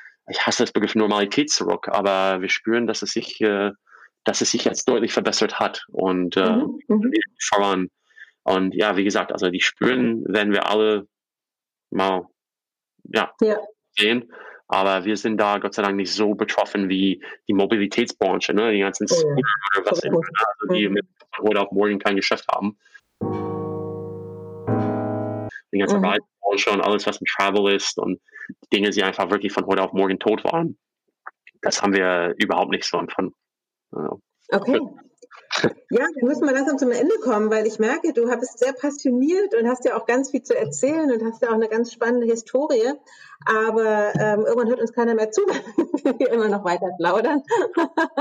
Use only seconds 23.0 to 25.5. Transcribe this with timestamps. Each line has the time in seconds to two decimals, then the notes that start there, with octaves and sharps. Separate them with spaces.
23.21 G#2 D#3 F#3
24.67 A2 G#3 B3 D#4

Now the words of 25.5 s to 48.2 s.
Die ganze mhm. Reisebranche und alles, was mit Travel ist und Dinge, die einfach wirklich von heute auf morgen tot waren. Das haben wir überhaupt nicht so empfunden. Also, okay. Ja, wir müssen mal langsam zum Ende kommen, weil ich merke, du bist sehr passioniert und hast ja auch ganz viel zu erzählen und hast ja auch eine ganz spannende Historie. Aber ähm, irgendwann hört uns keiner mehr zu, wenn wir immer noch weiter plaudern.